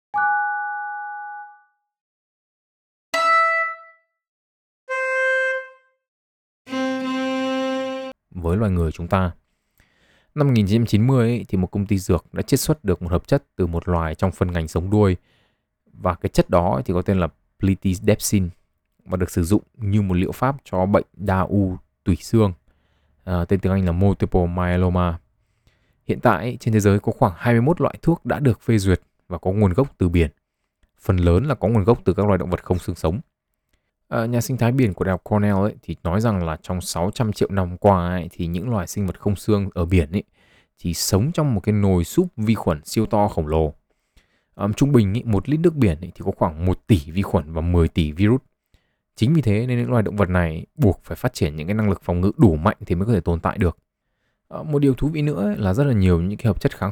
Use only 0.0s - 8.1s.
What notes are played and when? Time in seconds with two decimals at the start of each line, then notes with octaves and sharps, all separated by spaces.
0.14 G#5 D6 F#6
3.14 E5
4.89 C5
6.69 C4
7.05 C4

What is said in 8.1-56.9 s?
với loài người chúng ta. Năm 1990 ấy, thì một công ty dược đã chiết xuất được một hợp chất từ một loài trong phân ngành sống đuôi và cái chất đó thì có tên là plitidepsin và được sử dụng như một liệu pháp cho bệnh đa u tủy xương. À, tên tiếng Anh là multiple myeloma. Hiện tại trên thế giới có khoảng 21 loại thuốc đã được phê duyệt và có nguồn gốc từ biển. Phần lớn là có nguồn gốc từ các loài động vật không xương sống. À, nhà sinh thái biển của Đại học Cornell ấy, thì nói rằng là trong 600 triệu năm qua ấy, thì những loài sinh vật không xương ở biển ấy, thì sống trong một cái nồi súp vi khuẩn siêu to khổng lồ. À, trung bình ấy, một lít nước biển ấy, thì có khoảng 1 tỷ vi khuẩn và 10 tỷ virus. Chính vì thế nên những loài động vật này buộc phải phát triển những cái năng lực phòng ngự đủ mạnh thì mới có thể tồn tại được. Ờ, một điều thú vị nữa là rất là nhiều những cái hợp chất kháng